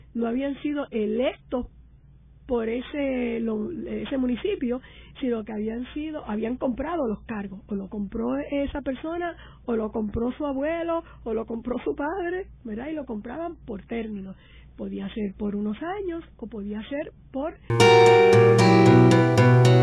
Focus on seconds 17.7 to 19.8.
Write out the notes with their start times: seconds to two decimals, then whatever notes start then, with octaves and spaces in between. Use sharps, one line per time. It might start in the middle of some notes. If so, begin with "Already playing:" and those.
Already playing: A#2
17.80 G3 F#4 A#4
18.06 G3
18.33 A#2
18.59 F#3 E4 G4
18.86 B2
19.11 B2
19.38 B2
19.65 F#3